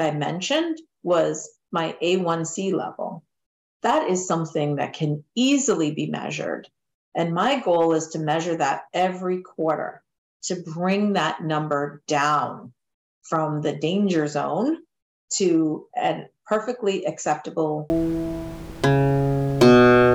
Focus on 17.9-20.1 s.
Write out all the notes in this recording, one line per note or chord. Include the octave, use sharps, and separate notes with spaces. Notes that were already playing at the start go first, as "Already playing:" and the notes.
Already playing: E3
C#3
B2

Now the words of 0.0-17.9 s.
I mentioned was my A1C level. That is something that can easily be measured and my goal is to measure that every quarter to bring that number down from the danger zone to a perfectly acceptable,